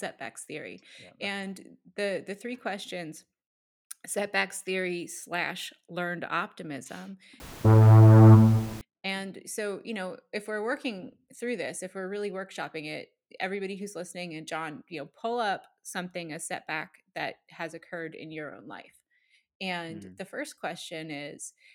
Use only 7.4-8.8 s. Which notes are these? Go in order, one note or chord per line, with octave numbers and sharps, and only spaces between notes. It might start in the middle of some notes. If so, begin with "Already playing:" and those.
A2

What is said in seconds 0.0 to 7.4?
setbacks theory. Yeah. And the the 3 questions setbacks theory slash learned optimism.